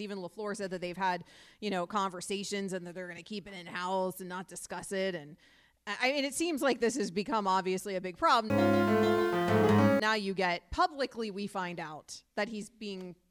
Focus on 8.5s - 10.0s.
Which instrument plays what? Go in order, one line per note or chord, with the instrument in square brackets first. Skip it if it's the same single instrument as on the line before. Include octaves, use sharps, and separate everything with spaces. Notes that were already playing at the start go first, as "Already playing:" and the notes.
Already playing: [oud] G#2 [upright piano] C#4
[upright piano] F4
F4
A3
F4
F4
F3
[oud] G#2 [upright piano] A3
[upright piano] G#4
[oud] G#2
[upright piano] C#4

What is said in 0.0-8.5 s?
Even LaFleur said that they've had, you know, conversations and that they're going to keep it in house and not discuss it. And I I mean, it seems like this has become obviously a big problem.